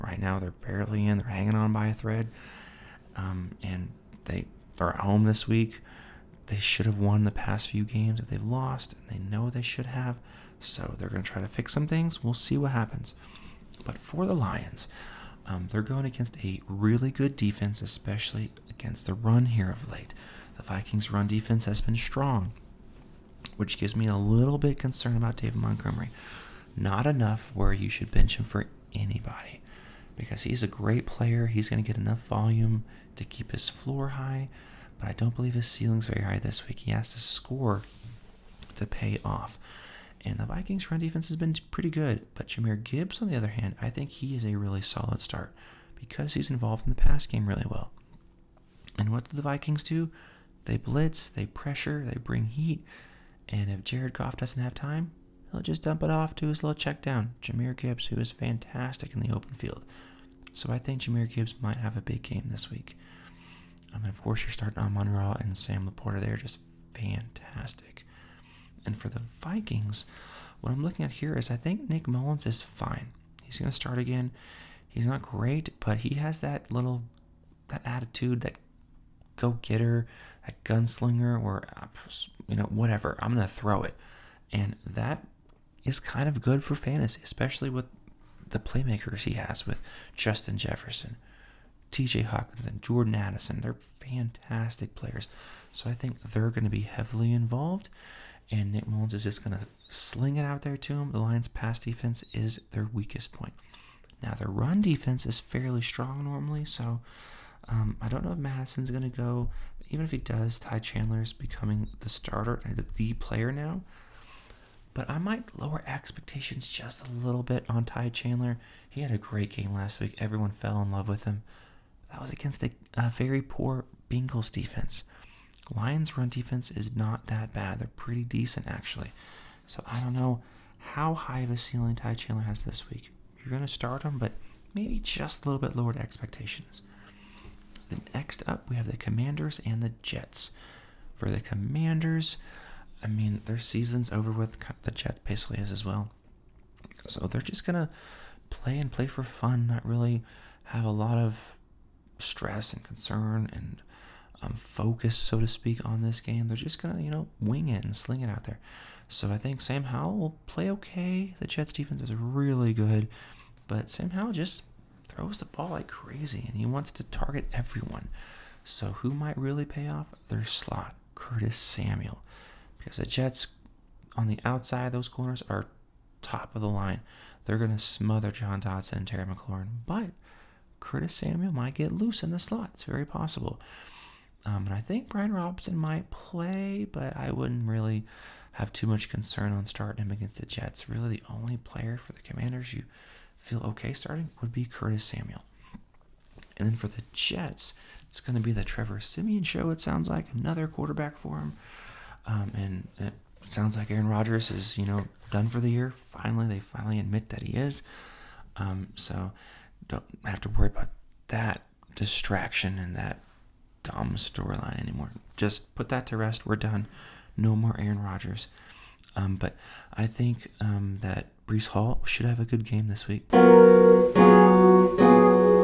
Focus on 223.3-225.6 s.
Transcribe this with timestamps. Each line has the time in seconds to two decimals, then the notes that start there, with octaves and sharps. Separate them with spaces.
223.33 F#3 B3 F4 A#4
224.15 F#3 B3 F4 G#4
224.57 F#4
224.98 F#3 B3 F4 G#4
225.39 G#4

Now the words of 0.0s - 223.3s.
Right now, they're barely in; they're hanging on by a thread, um, and they are at home this week. They should have won the past few games that they've lost, and they know they should have. So they're going to try to fix some things. We'll see what happens. But for the Lions, um, they're going against a really good defense, especially against the run here of late. The Vikings' run defense has been strong, which gives me a little bit concerned about David Montgomery. Not enough where you should bench him for anybody because he's a great player. He's going to get enough volume to keep his floor high, but I don't believe his ceiling's very high this week. He has to score to pay off. And the Vikings' run defense has been pretty good, but Jahmyr Gibbs, on the other hand, I think he is a really solid start because he's involved in the pass game really well. And what do the Vikings do? They blitz, they pressure, they bring heat. And if Jared Goff doesn't have time, he'll just dump it off to his little check down, Jahmyr Gibbs, who is fantastic in the open field. So I think Jahmyr Gibbs might have a big game this week. And of course, you're starting Amon Ra and Sam LaPorta. They're just fantastic. And for the Vikings, what I'm looking at here is I think Nick Mullens is fine. He's going to start again. He's not great, but he has that little that attitude, that go getter, that gunslinger, or you know whatever. I'm going to throw it, and that is kind of good for fantasy, especially with the playmakers he has with Justin Jefferson, TJ Hockenson, Jordan Addison. They're fantastic players. So I think they're going to be heavily involved. And Nick Mullens is just going to sling it out there to them. The Lions' pass defense is their weakest point. Now, their run defense is fairly strong normally. So um, I don't know if Mattison's going to go. But Even if he does, Ty Chandler is becoming the starter, the player now. But I might lower expectations just a little bit on Ty Chandler. He had a great game last week. Everyone fell in love with him. That was against a uh, very poor Bengals defense. Lions' run defense is not that bad. They're pretty decent, actually. So I don't know how high of a ceiling Ty Chandler has this week. You're going to start him, but maybe just a little bit lowered expectations. Then next up, we have the Commanders and the Jets. For the Commanders, I mean, their season's over with. The Jets basically is as well. So they're just going to play and play for fun, not really have a lot of stress and concern and um, focus, so to speak, on this game. They're just going to, you know, wing it and sling it out there. So I think Sam Howell will play okay. The Jets defense is really good, but Sam Howell just throws the ball like crazy and he wants to target everyone. So who might really pay off? Their slot, Curtis Samuel. Because the Jets on the outside, those corners are top of the line. They're going to smother John Dodson and Terry McLaurin. But Curtis Samuel might get loose in the slot. It's very possible. Um, and I think Brian Robinson might play, but I wouldn't really have too much concern on starting him against the Jets. Really, the only player for the Commanders you feel okay starting would be Curtis Samuel. And then for the Jets, it's going to be the Trevor Siemian show, it sounds like. Another quarterback for him. Um, and it sounds like Aaron Rodgers is, you know, done for the year. Finally, they finally admit that he is. Um, so don't have to worry about that distraction and that dumb storyline anymore. Just put that to rest. We're done. No more Aaron Rodgers. Um, but I think um, that Breece Hall should have a good game this week.